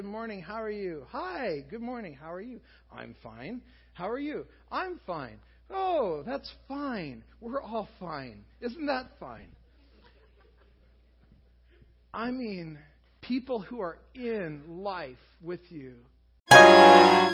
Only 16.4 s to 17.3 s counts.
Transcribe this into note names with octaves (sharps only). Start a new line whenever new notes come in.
G2 F#3 F4 D#5 F5 G#5 G6 G#6